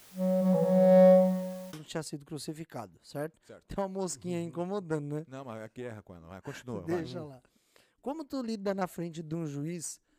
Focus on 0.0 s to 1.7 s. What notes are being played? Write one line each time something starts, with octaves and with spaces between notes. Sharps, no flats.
F#3
F#3
E3
F#3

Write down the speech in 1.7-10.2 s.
não tinha sido crucificado, certo? Certo. Tem uma mosquinha aí incomodando, né? Não, mas é guerra com ela. Vai, continua. vai. Deixa lá. Como tu lida na frente de um juiz